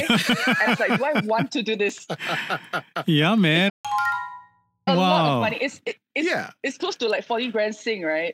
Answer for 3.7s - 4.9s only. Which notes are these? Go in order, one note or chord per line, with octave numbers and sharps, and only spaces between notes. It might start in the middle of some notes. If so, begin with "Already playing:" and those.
G#5
C6
F6
A#6
B5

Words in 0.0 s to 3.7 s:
and it's like, do I want to do this? Yeah, man.